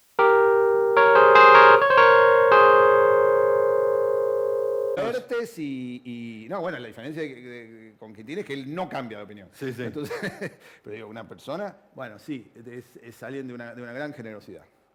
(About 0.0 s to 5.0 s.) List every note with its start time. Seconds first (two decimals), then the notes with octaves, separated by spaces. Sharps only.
0.19 G4 A#4
0.97 A#4 C#5
1.15 G#4 C5
1.35 G#4 C5
1.54 A#4 C#5
1.81 C#5
1.90 C5
1.97 A#4 C#5
2.52 G#4 C5